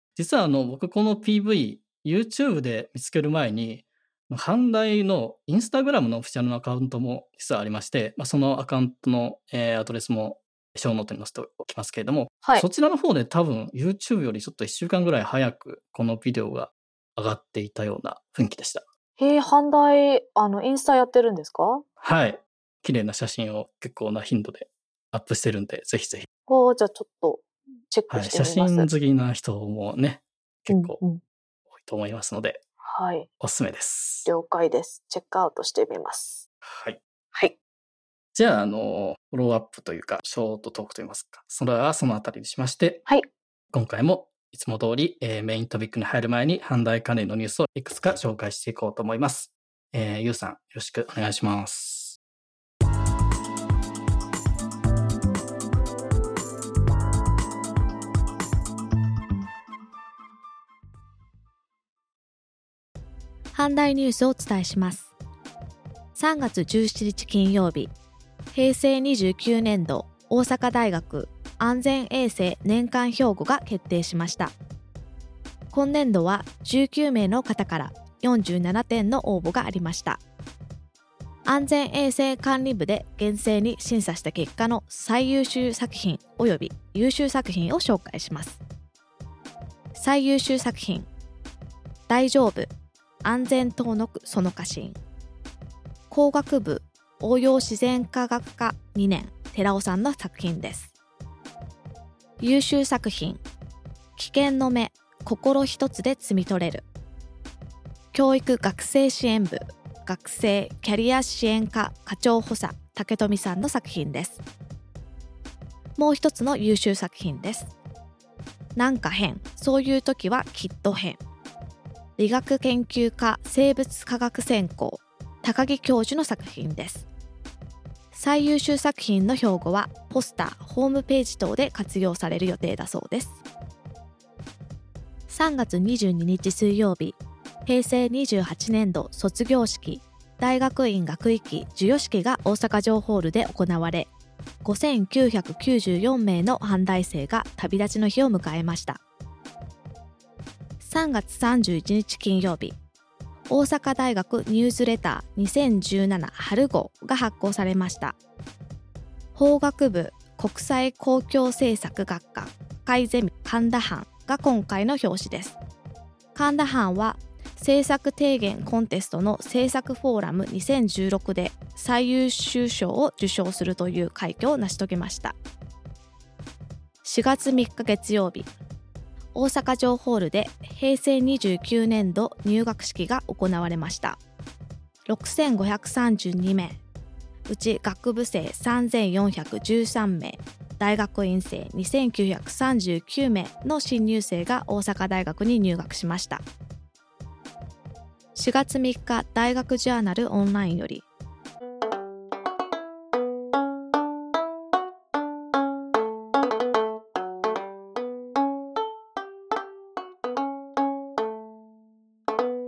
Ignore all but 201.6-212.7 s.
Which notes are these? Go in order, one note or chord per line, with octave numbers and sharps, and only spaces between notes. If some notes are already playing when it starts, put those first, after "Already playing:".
Already playing: B3
A3
G3
G3
F#4
F#4
E4
B3
C#4
D4
E4
F#4
D4
C#4
A3
C#4
B3
A3
B3
A3
F#3
A3
G3
B3
C#4
A4
G4
A4
G4
F#4
B3
C#4
C#4
A3
A3
B3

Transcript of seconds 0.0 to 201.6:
実はあの、僕この PV、YouTube で見つける前に、阪大のインスタグラムのオフィシャルのアカウントも実はありまして、まあ、そのアカウントの、えーアドレスもショーノートに載せておきますけれども、はい。そちらの方で多分 YouTube よりちょっと1週間ぐらい早くこのビデオが 上がっていたような雰囲気でした。へえ、阪大、あの、インスタやってるんですか？はい。綺麗な写真を結構な頻度でアップしてるんで、ぜひぜひ。おーじゃあちょっと、チェックはい。してみます。写真好きな人もね、結構うんうん多いと思いますので、はい。おすすめです。了解です。チェックアウトしてみます。はい。はい。じゃあ、あの、フォローアップというか、ショートトークといいますか、それはそのあたりにしまして、はい。今回もいつも通り、えーメイントピックに入る前に、阪大関連のニュースをいくつか紹介していこうと思います。えー、ゆうさん、よろしくお願いします。阪大ニュースをお伝えします。3月17日金曜日、平成29年度大阪大学安全衛生年間標語が決定しました。今年度は19名の方から47点の応募がありました。安全衛生管理部で厳正に審査した結果の最優秀作品及び優秀作品を紹介します。最優秀作品大丈夫安全登録その過信工学部 応用自然科学科2年寺尾さんの作品です。優秀作品。危険の目心一つで摘み取れる。教育学生支援部学生キャリア支援課課長補佐竹富さんの作品です。もう一つの優秀作品です。なんか変。そういう時はきっと変。理学研究科生物科学専攻高木教授の作品です。最優秀作品の標語はポスターホームページ等で活用される予定だそうです。3月22日水曜日 平成28年度卒業式 大学院学位期授与式が大阪城ホールで行われ 5994名の阪大生が旅立ちの日を迎えました。3月31日金曜日 大阪大学ニュースレター2017春号が発行されました。法学部国際公共政策学科改ゼミ神田班が今回の表紙です。神田班は 政策提言コンテストの政策フォーラム2016で最優秀賞を受賞するという快挙を成し遂げました。4月3日月曜日、大阪城ホールで平成29年度入学式が行われました。6532名、うち学部生3413名、大学院生2939名の新入生が大阪大学に入学しました。4月3日大学ジャーナルオンラインより、